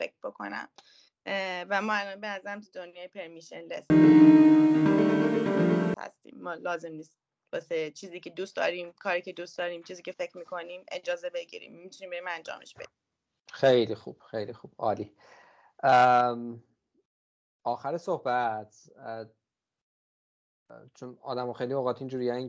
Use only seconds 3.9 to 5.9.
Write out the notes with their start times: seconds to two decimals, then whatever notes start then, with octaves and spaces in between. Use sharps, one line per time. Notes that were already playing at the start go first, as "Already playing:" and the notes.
Already playing: D#3 F3 G3 A3 D#4
4.03 D3
4.74 D#3
4.86 G3
4.98 A3
5.09 A3
5.22 A#3
5.34 A3
5.46 G3
5.57 F3
5.69 A3